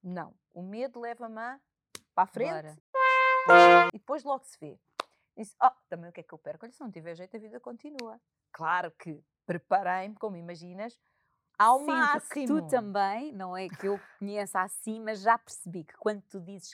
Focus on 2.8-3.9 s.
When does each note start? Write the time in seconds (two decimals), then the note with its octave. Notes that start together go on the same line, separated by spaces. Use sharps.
2.95 C5
3.49 F3 F4 A#4 C5 F5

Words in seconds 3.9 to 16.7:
e depois logo se vê. Disse, oh, também o que é que eu perco? Olha, se não tiver jeito, a vida continua. Claro que preparei-me, como imaginas, ao sim, máximo. tu também, não é que eu conheça assim, mas já percebi que quando tu dizes